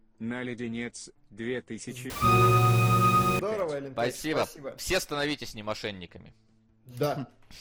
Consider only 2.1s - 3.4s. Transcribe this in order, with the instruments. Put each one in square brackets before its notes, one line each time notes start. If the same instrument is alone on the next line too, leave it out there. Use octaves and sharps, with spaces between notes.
[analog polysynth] D6
C2 A#2 F#3 D#6